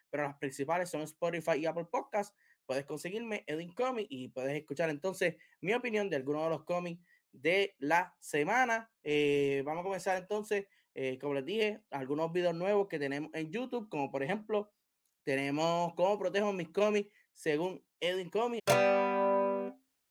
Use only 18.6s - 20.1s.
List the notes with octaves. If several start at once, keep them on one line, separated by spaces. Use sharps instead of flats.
G3 A#3 B3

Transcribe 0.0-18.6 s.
pero las principales son Spotify y Apple Podcasts. Puedes conseguirme Edwin Comic y puedes escuchar entonces mi opinión de algunos de los cómics de la semana. Eh, vamos a comenzar entonces, eh, como les dije, algunos videos nuevos que tenemos en YouTube, como por ejemplo, tenemos cómo protejo mis cómics según Edwin Comic.